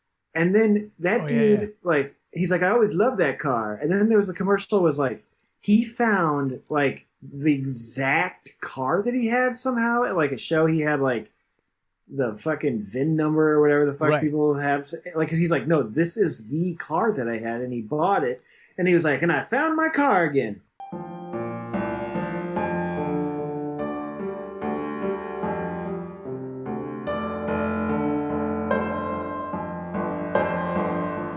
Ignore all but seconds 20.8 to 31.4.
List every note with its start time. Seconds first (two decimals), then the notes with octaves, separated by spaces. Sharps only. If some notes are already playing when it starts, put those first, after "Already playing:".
Already playing: G5
20.92 F3
21.33 A#2
21.74 C2
22.15 F3
22.56 F2
22.97 D3
23.38 D3
23.78 D2 D5
24.19 G3
24.62 D2
25.02 G3
25.43 F2
25.84 G3
26.25 C3
26.66 D2
27.07 F1 D5
27.48 F1
27.89 D3
28.29 F1
28.71 G1 C5
29.11 G1
29.53 F2
29.94 G1
30.35 F2 C5
30.75 G1
31.17 F3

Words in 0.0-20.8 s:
And then that Oh, dude, yeah. like, he's like, I always loved that car. And then there was the commercial was like, he found like the exact car that he had somehow at like a show. He had like the fucking VIN number or whatever the fuck Right. people have. Like, 'cause he's like, no, this is the car that I had, and he bought it. And he was like, and I found my car again.